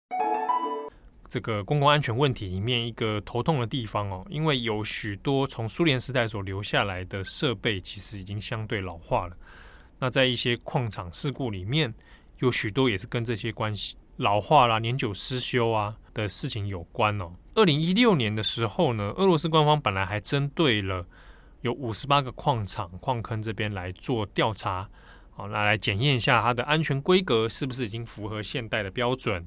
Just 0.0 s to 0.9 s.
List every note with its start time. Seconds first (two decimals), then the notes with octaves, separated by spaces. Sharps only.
0.11 F#5
0.19 E4 A4 G#5
0.34 A5
0.49 B5
0.63 D4 A4